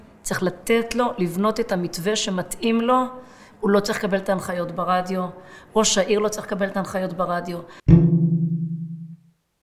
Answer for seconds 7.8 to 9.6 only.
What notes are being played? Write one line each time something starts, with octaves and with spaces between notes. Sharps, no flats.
C#3 E3 F3